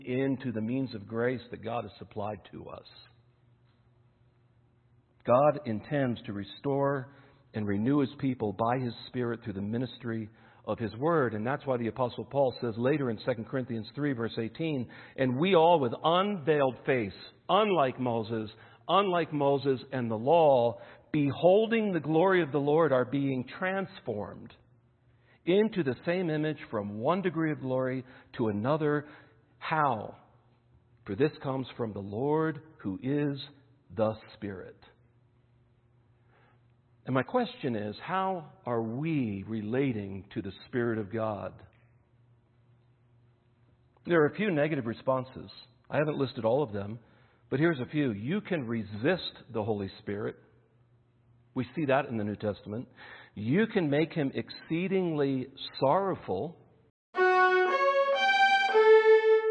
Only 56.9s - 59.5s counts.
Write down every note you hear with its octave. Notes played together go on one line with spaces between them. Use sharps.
F#4
C#5
G5
A4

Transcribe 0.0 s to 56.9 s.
into the means of grace that God has supplied to us. God intends to restore and renew his people by his Spirit through the ministry of his word. And that's why the Apostle Paul says later in 2 Corinthians 3, verse 18, and we all with unveiled face, unlike Moses, unlike Moses and the law, beholding the glory of the Lord, are being transformed into the same image from one degree of glory to another. How? For this comes from the Lord who is the Spirit. And my question is how are we relating to the Spirit of God? There are a few negative responses. I haven't listed all of them, but here's a few. You can resist the Holy Spirit. We see that in the New Testament. You can make him exceedingly sorrowful,